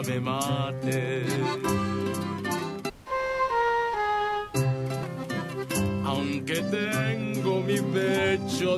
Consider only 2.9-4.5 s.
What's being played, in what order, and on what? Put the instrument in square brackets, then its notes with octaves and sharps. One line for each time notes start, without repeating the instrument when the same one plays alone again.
[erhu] C5
A#4
G#4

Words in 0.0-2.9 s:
me mate.